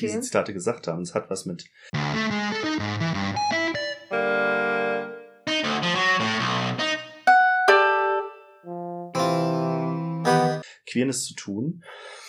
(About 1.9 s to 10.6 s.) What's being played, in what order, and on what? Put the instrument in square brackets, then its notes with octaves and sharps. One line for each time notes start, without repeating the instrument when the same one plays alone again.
[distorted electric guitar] D2
A3
G#3
A4
D#4
G#2
E3
G2
G#5
E4
D5
[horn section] D3 G3 A#3
[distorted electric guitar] D#4
D2
F3
F#3
A2
B1
D#4
[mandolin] F#5
G4 A4 D5
[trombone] F3
[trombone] C3 [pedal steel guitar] E3 [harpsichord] C4 F4
[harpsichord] D#3 G4 B5 [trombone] B3